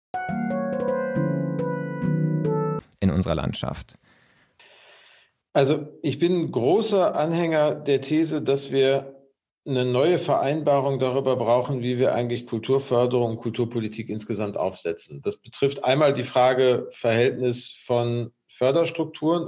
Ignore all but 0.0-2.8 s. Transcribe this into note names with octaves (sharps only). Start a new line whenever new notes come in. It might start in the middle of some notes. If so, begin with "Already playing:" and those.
F#5
E3 G3 A#3 F5
C#5
C5
B4
C5
D3 F3 A3 C#4 E4
B4
D#3 F#3 B3
A4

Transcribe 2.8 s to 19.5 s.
in unserer Landschaft? Also ich bin großer Anhänger der These, dass wir eine neue Vereinbarung darüber brauchen, wie wir eigentlich Kulturförderung und Kulturpolitik insgesamt aufsetzen. Das betrifft einmal die Frage Verhältnis von Förderstrukturen.